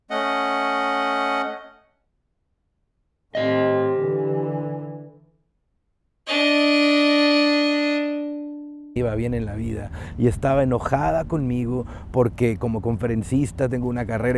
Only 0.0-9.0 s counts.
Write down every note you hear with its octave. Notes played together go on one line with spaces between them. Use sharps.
A3 C#4 D#5 F#5
A2 C4 G4 D#5
D3 E3
D4 D#5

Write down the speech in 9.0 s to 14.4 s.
iba bien en la vida. Y estaba enojada conmigo porque como conferencista tengo una carrera